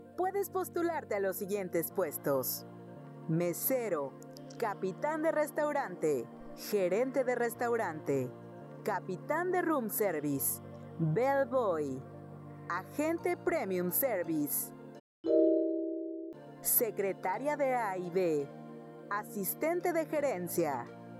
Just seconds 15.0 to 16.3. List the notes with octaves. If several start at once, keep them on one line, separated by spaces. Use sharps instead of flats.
E4 F#4 G4 A#4 D5 D#5